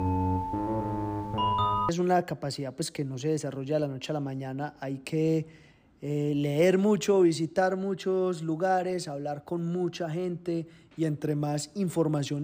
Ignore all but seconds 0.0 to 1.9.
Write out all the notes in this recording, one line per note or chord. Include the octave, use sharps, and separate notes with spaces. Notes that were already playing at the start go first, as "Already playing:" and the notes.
Already playing: F#2 A5
G#2
A2
G#2
A2
G#2 B5
G#2 D#6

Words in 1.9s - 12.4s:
es una capacidad pues que no se desarrolla de la noche a la mañana, hay que eh, leer mucho, visitar muchos lugares, hablar con mucha gente y entre más información